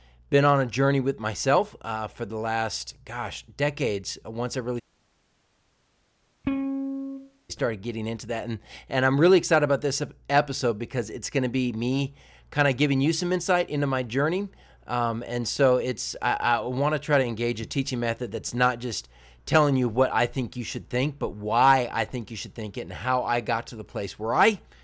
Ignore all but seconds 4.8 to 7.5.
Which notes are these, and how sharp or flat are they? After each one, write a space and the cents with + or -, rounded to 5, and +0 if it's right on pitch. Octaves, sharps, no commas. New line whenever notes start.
C#4 -35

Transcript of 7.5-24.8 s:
started getting into that. And and i'm really excited about this episode because it's going to be me kind of giving you some insight into my journey. Um, and so it's i, I want to try to engage a teaching method that's not just telling you what i think you should think but why i think you should think it and how i got to the place where i